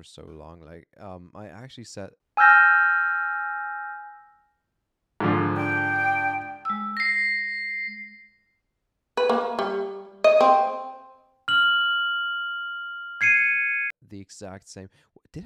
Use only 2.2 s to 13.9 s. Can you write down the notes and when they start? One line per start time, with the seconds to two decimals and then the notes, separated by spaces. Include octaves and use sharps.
2.37 G#5 E6 F6 G6 A#6
5.20 G#2 D3 F3
5.56 D4 G5
6.65 G#3 E6
6.97 A#6 C7
9.17 B4
9.29 A#3
9.59 G3
10.24 D#5
10.41 C4
11.48 F6 F#7
13.21 G#6 C7 C#7 D#7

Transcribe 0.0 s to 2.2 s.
so long. Like, um, I actually said